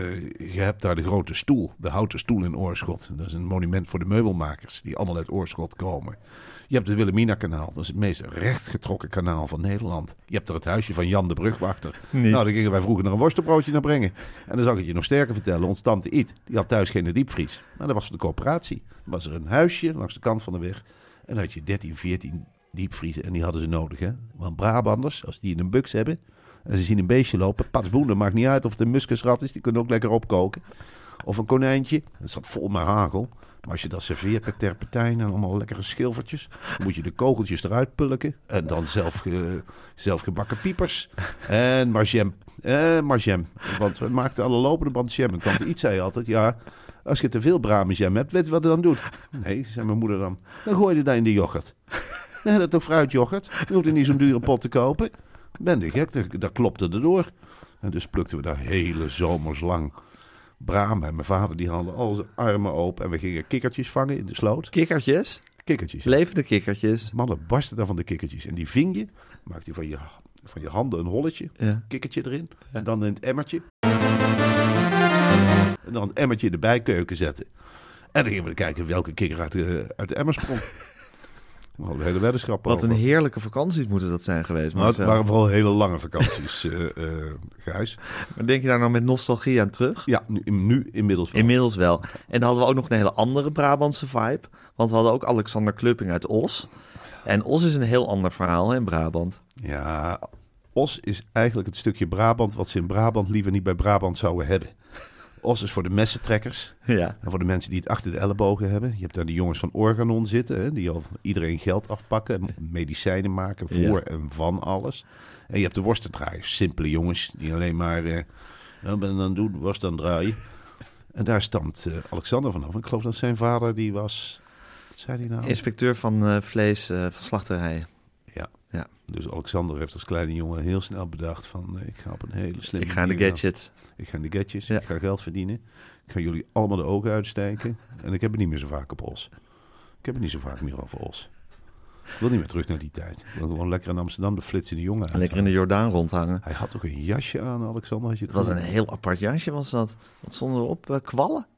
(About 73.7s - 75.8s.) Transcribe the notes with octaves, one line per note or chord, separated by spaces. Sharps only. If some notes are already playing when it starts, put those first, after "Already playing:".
A2 A#3
A2 C4
A2 C4
A2 D4
A2
F3
F3 G4
F4
F3 D#4
D4
G2 C4
F3 D#4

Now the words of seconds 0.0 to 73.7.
je hebt daar de grote stoel, de houten stoel in Oorschot. Dat is een monument voor de meubelmakers die allemaal uit Oorschot komen. Je hebt het Wilhelmina-kanaal, dat is het meest rechtgetrokken kanaal van Nederland. Je hebt er het huisje van Jan de Brugwachter. Nou, daar gingen wij vroeger naar een worstenbroodje naar brengen. En dan zal ik het je nog sterker vertellen. Ons tante Iet, die had thuis geen diepvries. Maar dat was voor de coöperatie. Dan was er een huisje langs de kant van de weg. En dan had je 13, 14 diepvriezen. En die hadden ze nodig, hè. Want Brabanders, als die in een buks hebben... En ze zien een beestje lopen. Patsboen, dat maakt niet uit of het een muskusrat is. Die kunnen ook lekker opkoken. Of een konijntje. Dat zat vol met hagel. Maar als je dat serveert met terpentijn en allemaal lekkere schilfertjes... dan moet je de kogeltjes eruit pulken. En dan zelf, ge- zelfgebakken piepers. En margem. En margem. Want we maakten alle lopende band jam. En tante Iets zei altijd, ja... Als je te veel bramenjam hebt, weet je wat het dan doet? Nee, zei mijn moeder dan. Dan gooi je dat in de yoghurt. Nee, dat toch fruityoghurt? Je hoeft er niet zo'n dure pot te kopen. Ben je gek? Dat, dat klopte erdoor. En dus plukten we daar hele zomers lang bramen. En mijn vader die haalde al zijn armen open. En we gingen kikkertjes vangen in de sloot. Kikkertjes, Kikkertjes. levende kikkertjes. Mannen barsten dan van de kikkertjes. En die ving je. Maakte je van je, van je handen een holletje. Ja. Kikkertje erin. En dan in het emmertje.